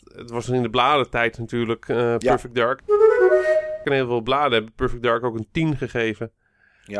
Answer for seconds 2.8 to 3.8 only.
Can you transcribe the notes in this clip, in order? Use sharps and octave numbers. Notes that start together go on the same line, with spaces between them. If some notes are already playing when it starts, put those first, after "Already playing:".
G#4
A4
B4
F#4
D#5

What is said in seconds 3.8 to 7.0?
En heel veel bladen hebben Perfect Dark ook een 10 gegeven. Ja.